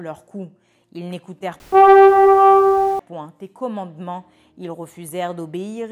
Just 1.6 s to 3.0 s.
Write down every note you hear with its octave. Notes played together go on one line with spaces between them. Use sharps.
G4
G4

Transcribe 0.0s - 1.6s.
leurs coups. Ils n'écoutèrent